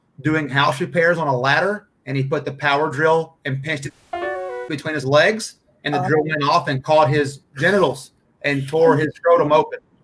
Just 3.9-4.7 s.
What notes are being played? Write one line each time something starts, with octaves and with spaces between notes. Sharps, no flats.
F4
F#4 D5
C#5
B4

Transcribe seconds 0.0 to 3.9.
doing house repairs on a ladder and he put the power drill and pinched it